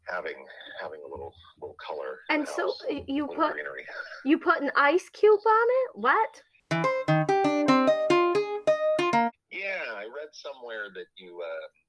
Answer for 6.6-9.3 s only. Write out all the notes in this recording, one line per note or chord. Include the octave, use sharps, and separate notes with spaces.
E3
C5
D#3
G4
D4
C4
D#5
F4
G#4
D#5
F4
A#3